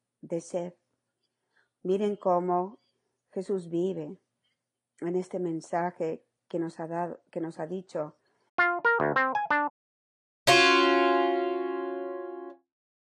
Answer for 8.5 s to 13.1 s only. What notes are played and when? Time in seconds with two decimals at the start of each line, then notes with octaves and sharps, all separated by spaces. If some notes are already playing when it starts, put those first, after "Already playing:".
8.58 F4
8.85 A#4
9.00 D2
9.16 C4
9.35 G#5
9.51 D4
10.47 C#4 F4 F#4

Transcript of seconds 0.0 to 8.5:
de ser? Miren cómo Jesús vive en este mensaje que nos ha dado, que nos ha dicho